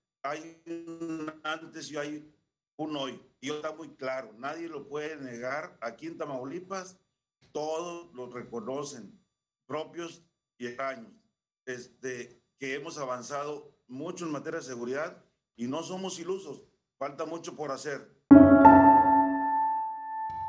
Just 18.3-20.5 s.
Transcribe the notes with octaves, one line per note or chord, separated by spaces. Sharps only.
C#4 E5
A5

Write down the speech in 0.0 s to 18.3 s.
hay un antes y hay un hoy. Y está muy claro, nadie lo puede negar. Aquí en Tamaulipas, todos lo reconocen, propios y extraños, este, que hemos avanzado mucho en materia de seguridad y no somos ilusos. Falta mucho por hacer.